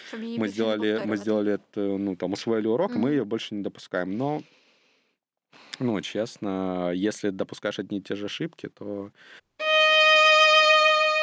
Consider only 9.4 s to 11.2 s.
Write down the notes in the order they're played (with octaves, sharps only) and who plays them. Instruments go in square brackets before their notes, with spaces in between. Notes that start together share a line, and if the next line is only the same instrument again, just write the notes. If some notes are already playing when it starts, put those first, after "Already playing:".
[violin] D#5